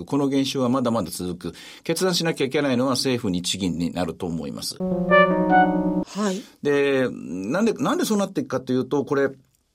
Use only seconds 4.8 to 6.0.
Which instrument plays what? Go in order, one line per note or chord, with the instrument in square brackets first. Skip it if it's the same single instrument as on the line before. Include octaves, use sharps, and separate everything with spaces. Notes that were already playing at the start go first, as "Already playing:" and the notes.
Already playing: [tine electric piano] F#3
F3
[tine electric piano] F#3 [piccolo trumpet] D5
[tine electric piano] D#4
[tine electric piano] D4 [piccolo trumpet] F#5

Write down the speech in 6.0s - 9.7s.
はい。で、なんで、なんでそうなっていくかというと、これ、